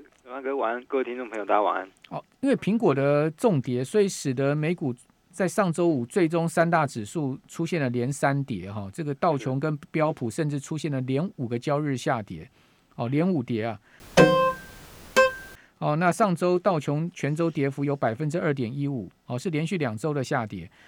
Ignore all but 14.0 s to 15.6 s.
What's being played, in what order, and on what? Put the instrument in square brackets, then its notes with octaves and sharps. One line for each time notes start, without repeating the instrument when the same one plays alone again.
[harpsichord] D#3 F#3 B3 [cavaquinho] C5
[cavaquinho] C5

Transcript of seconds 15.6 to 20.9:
哦，那上周道琼全周跌幅有百分之二点一五，哦，是连续两周的下跌。